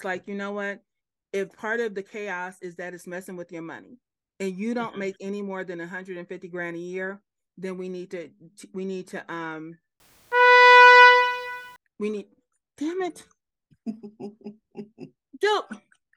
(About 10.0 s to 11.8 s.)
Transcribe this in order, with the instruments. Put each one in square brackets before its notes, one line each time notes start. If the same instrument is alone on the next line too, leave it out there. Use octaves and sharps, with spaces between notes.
[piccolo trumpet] B4